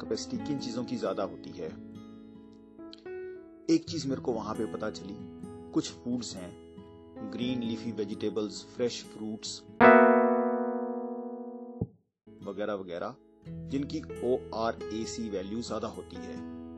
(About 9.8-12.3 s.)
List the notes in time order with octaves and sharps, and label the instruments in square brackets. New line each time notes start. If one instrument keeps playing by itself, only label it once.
[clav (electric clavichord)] A#3 B3 F#4 E5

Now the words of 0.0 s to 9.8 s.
कैपेसिटी किन चीज़ों की ज़्यादा होती है? एक चीज़ मेरे को वहाँ पे पता चली। कुछ फूड्स हैं। Green leafy vegetables fresh fruits